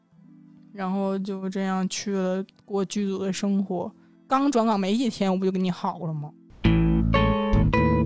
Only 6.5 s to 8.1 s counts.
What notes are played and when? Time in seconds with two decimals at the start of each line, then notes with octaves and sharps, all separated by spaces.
6.65 A1 A2 E3
7.14 G#3 A4 C#5
7.53 D#1 G#1 D#2
7.74 D#2 A2 B4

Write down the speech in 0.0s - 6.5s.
然后就这样去了过剧组的生活。刚转岗没几天，我不就跟你好了吗？